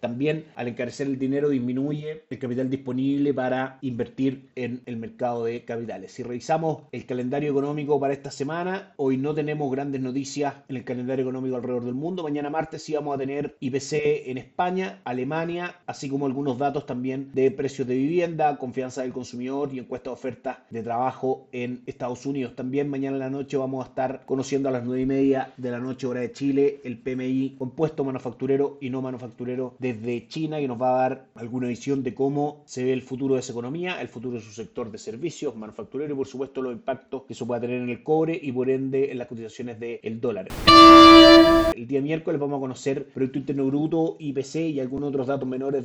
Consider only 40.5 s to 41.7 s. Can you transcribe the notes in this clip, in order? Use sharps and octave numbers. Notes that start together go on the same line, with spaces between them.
E4 D5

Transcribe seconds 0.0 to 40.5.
también al encarecer el dinero disminuye el capital disponible para invertir en el mercado de capitales. Si revisamos el calendario económico para esta semana, hoy no tenemos grandes noticias en el calendario económico alrededor del mundo. Mañana martes sí vamos a tener IPC en España, Alemania, así como algunos datos también de precios de vivienda, confianza del consumidor y encuesta de ofertas de trabajo en Estados Unidos. También mañana en la noche vamos a estar conociendo a las 9 y media de la noche hora de Chile el PMI compuesto manufacturero y no manufacturero desde China y nos va a dar alguna visión de cómo se ve el futuro de esa economía, el futuro de su sector de servicios manufacturero y por supuesto los impactos que eso pueda tener en el cobre y por ende en las cotizaciones del dólar.